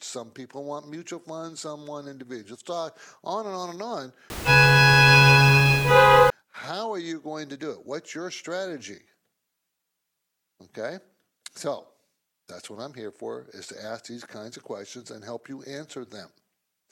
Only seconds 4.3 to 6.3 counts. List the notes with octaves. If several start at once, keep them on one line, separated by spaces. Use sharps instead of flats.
C#3 B4 G#5 E7
G#4 B4 C5